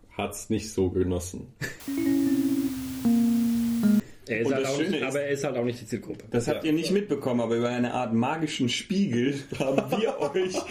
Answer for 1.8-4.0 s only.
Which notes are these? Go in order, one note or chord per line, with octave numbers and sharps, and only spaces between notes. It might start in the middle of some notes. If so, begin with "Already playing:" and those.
C#4
E4
C#4
C4
A#3
G#3